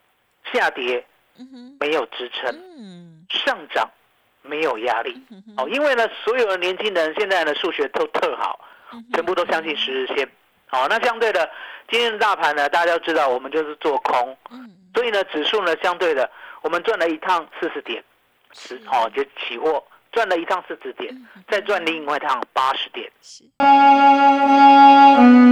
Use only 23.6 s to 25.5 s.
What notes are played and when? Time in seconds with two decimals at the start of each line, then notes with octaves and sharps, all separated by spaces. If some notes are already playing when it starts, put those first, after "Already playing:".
Already playing: C#4
24.46 C#4
25.18 B3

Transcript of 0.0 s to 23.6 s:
下跌没有支撑，嗯。上涨没有压力。哦，因为呢，所有的年轻人现在的数学都特好，全部都相信十日线。好、那相对的，今天的大盘呢，大家都知道我们就是做空，嗯，所以呢，指数呢相对的，我们赚了一趟四十点，是。哦，就起货赚了一趟四十点，再赚另外一趟八十点，是。